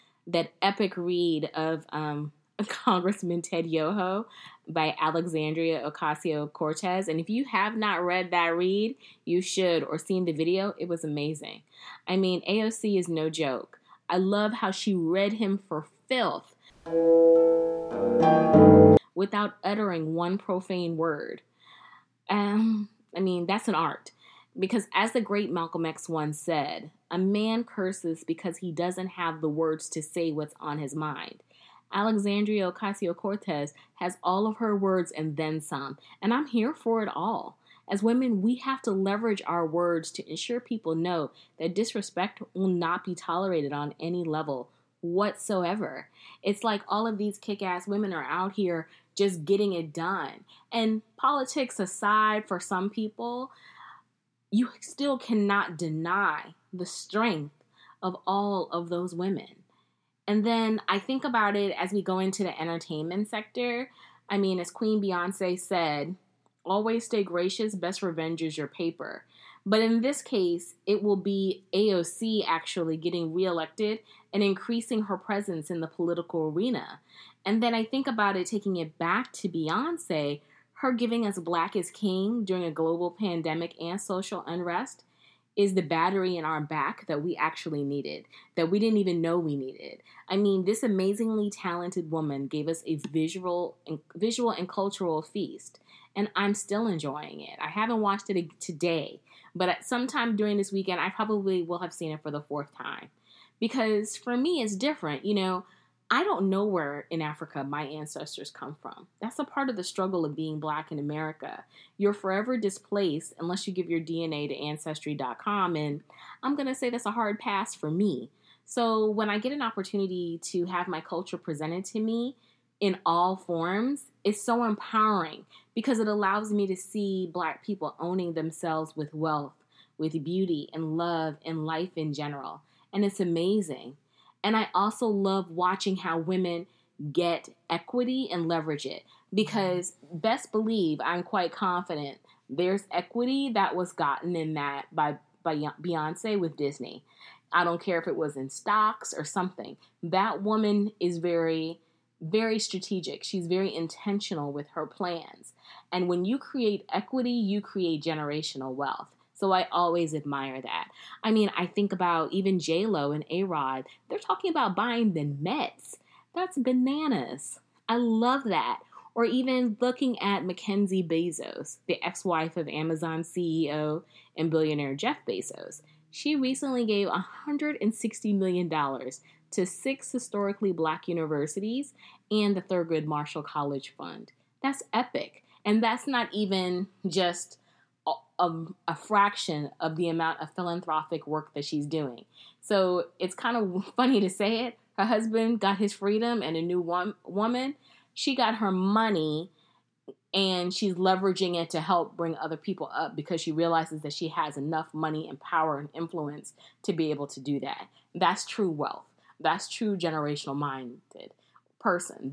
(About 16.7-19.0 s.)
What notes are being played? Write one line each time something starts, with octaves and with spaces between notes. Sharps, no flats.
E3
A4
G2 A#2
D#3 E3 G#4 C#5 G5
G2 D#3 G3 A3 B3